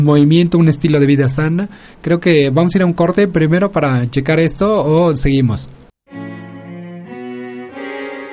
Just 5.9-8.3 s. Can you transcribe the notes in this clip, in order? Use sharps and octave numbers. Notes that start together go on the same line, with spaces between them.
A2 F3 C#4
F3
B2 B3 F#4
C#4 D4 G4 G#4 A#4 C5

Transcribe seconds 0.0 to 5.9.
movimiento, un estilo de vida sana. Creo que vamos a ir a un corte primero para checar esto o seguimos.